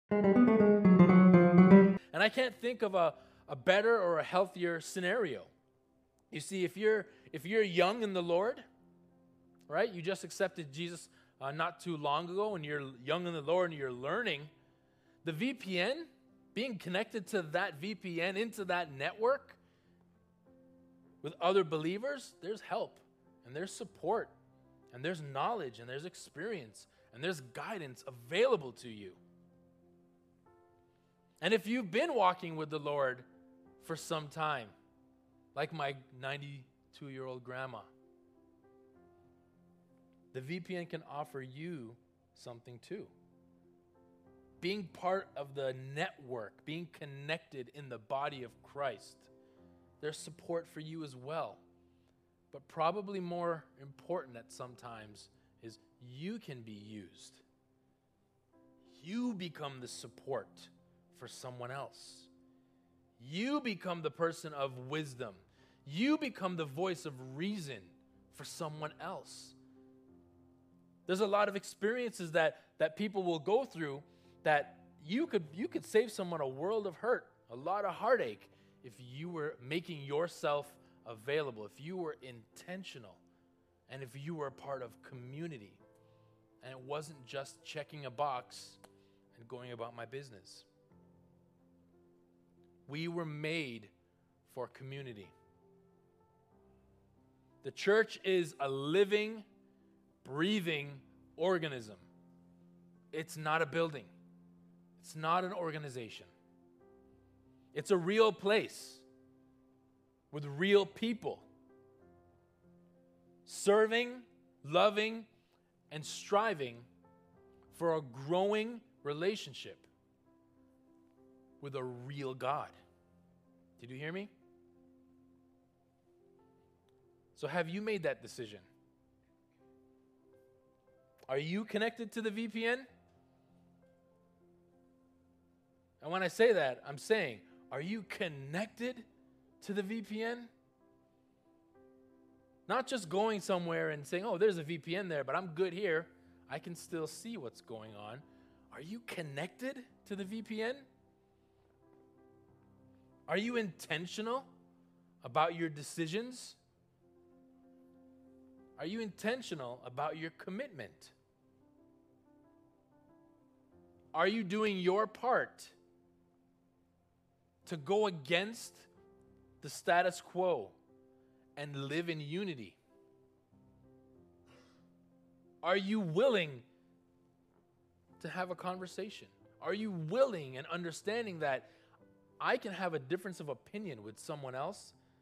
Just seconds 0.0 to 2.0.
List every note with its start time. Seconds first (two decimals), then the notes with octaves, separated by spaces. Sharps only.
0.11 G#3
0.24 G3
0.36 B3
0.48 A3
0.60 G#3
0.85 F#3
0.99 F3
1.09 F#3
1.34 F3
1.58 F#3
1.71 G3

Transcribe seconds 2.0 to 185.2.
And I can't think of a, a better or a healthier scenario. You see, if you're if you're young in the Lord, right? You just accepted Jesus uh, not too long ago and you're young in the Lord and you're learning, the VPN, being connected to that VPN into that network with other believers, there's help and there's support and there's knowledge and there's experience and there's guidance available to you. And if you've been walking with the Lord for some time, like my 92 year old grandma, the VPN can offer you something too. being part of the network, being connected in the body of Christ. There's support for you as well. But probably more important at sometimes is you can be used. You become the support for someone else. You become the person of wisdom. You become the voice of reason for someone else. There's a lot of experiences that, that people will go through that you could, you could save someone a world of hurt, a lot of heartache, if you were making yourself available, if you were intentional, and if you were a part of community. And it wasn't just checking a box and going about my business. We were made for community. The church is a living, breathing organism. It's not a building, it's not an organization. It's a real place with real people serving, loving, and striving for a growing relationship with a real God. Did you hear me? So, have you made that decision? Are you connected to the VPN? And when I say that, I'm saying, are you connected to the VPN? Not just going somewhere and saying, oh, there's a VPN there, but I'm good here. I can still see what's going on. Are you connected to the VPN? Are you intentional about your decisions? Are you intentional about your commitment? Are you doing your part to go against the status quo and live in unity? Are you willing to have a conversation? Are you willing and understanding that I can have a difference of opinion with someone else?